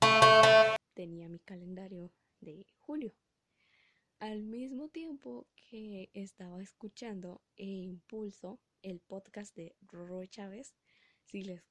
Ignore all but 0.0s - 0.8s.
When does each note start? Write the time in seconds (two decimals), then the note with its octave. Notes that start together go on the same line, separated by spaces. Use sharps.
0.02 A3
0.22 A3
0.43 A3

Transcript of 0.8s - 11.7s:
tenía mi calendario de julio. Al mismo tiempo que estaba escuchando e Impulso, el podcast de Roy Chávez. Si les